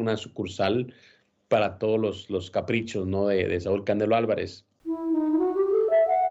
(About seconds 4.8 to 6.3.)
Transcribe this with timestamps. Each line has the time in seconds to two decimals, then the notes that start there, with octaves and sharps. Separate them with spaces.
4.86 E4
5.12 D#4
5.31 E4
5.38 F#4
5.55 G4
5.67 G4
5.72 A4
5.90 E5
6.07 F#5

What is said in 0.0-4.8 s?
una sucursal para todos los, los caprichos, ¿no? De, de Saúl Candelo Álvarez